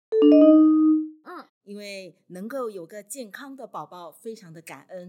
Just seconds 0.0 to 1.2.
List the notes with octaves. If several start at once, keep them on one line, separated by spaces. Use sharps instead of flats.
A4
D4
D#5
D#4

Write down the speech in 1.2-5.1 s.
嗯，因为能够有个健康的宝宝，非常的感恩。